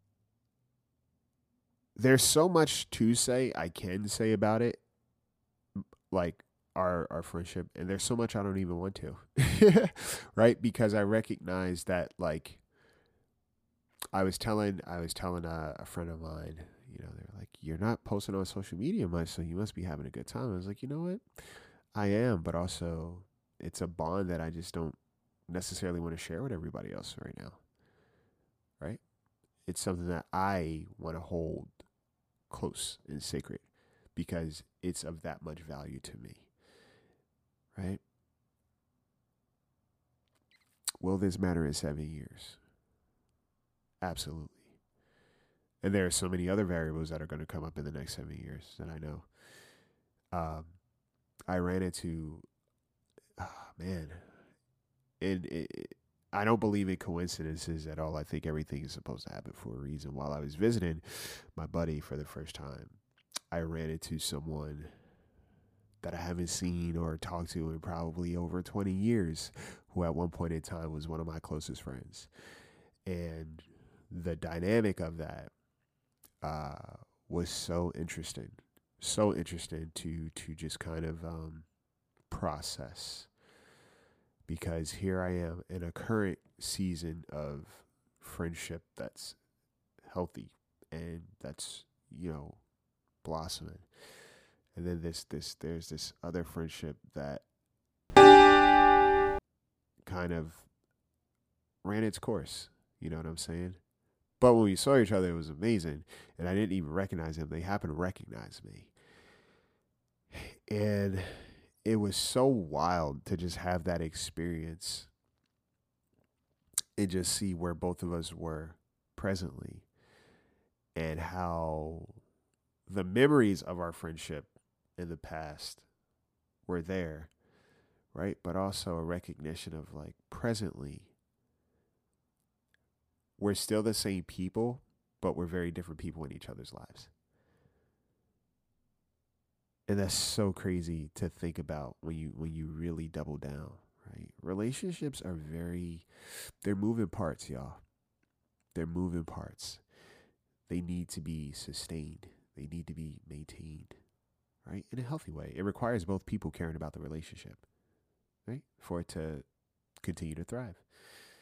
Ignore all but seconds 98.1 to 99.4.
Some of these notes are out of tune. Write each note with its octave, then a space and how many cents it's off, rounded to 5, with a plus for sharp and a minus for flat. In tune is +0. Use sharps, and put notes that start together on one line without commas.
D4 +0 G4 +0 G#5 +0